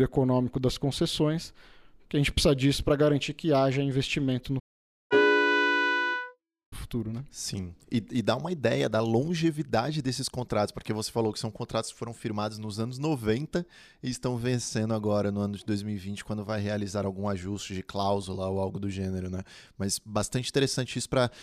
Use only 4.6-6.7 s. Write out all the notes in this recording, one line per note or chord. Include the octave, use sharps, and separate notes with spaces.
D4 F4 G#4 B4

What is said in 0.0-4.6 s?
econômico das concessões que a gente precisa disso para garantir que haja investimento no